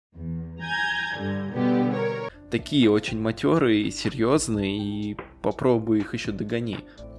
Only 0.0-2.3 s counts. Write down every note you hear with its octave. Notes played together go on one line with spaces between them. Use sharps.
E2
G#5 A#5 G6 G#6
G2 D3 G3
B2 D3 G3 B3 G4
A#4 C#5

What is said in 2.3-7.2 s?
такие очень матерые и серьезные, и попробуй их еще догони.